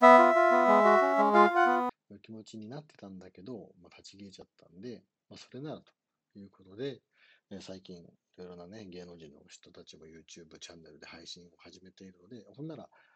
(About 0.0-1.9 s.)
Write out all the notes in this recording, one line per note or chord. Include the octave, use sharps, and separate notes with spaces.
B3 E5
F4
F4
B3
G#3
F#4
C#4
G#3
F4 F5
F4
F#5
B3